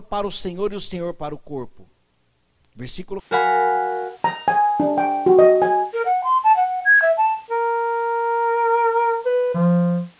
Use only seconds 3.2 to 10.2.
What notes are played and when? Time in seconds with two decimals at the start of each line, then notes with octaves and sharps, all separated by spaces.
3.31 F#4 A#4 F5 F#5 G#5 B5
4.24 A#5
4.48 G#5
4.80 D4
4.98 G5
5.26 F#4
5.39 D#5
5.62 G#5
5.93 A#4
6.05 F#5
6.24 C6
6.44 A5
6.56 F#5
6.85 G#6
7.02 E5
7.17 A5
7.51 A#4
9.26 B4
9.54 F3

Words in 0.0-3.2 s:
é para o Senhor e o Senhor para o corpo. Versículo